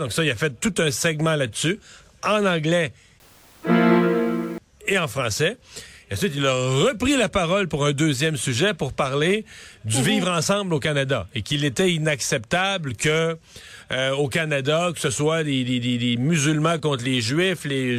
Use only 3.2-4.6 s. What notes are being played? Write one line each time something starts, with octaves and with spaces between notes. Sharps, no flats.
F3 A#3 E4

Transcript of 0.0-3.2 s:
Donc ça, il a fait tout un segment là-dessus, en anglais